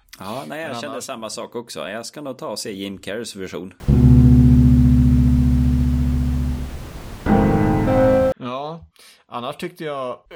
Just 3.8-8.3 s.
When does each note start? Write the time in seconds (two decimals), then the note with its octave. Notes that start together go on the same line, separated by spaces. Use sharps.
3.88 C#2 B2
7.26 D#1 F2 G#2 D#3 F#3 G#3 A3 C4
7.87 C4 D#5 F#5